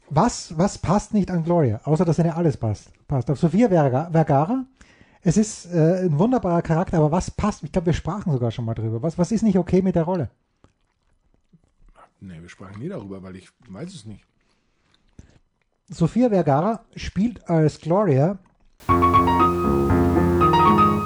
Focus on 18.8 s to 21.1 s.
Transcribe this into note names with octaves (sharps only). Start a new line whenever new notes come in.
F2 C#6
C#6
F2 C#6
A#5
F3 D#6
C#2
F2
F3
D#3 D#6
A#5
D#6
G#2 C#6
D#6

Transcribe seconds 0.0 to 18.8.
Was, was passt nicht an Gloria? Außer, dass ihnen alles passt. passt. Auf Sophia Verga- Vergara. Es ist äh, ein wunderbarer Charakter, aber was passt? Ich glaube, wir sprachen sogar schon mal drüber. Was, was ist nicht okay mit der Rolle? Nee, wir sprachen nie darüber, weil ich weiß es nicht. Sophia Vergara spielt als Gloria,